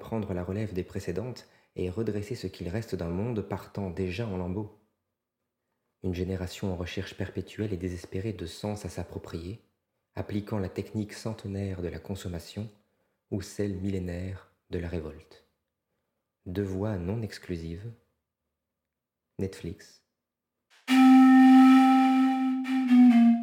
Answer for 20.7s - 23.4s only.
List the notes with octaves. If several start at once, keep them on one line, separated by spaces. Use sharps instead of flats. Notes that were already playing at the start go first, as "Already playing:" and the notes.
C4
C4
B3
A#3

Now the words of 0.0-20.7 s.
prendre la relève des précédentes et redresser ce qu'il reste d'un monde partant déjà en lambeaux. une génération en recherche perpétuelle et désespérée de sens à s'approprier, appliquant la technique centenaire de la consommation ou celle millénaire de la révolte. Deux voies non exclusives, Netflix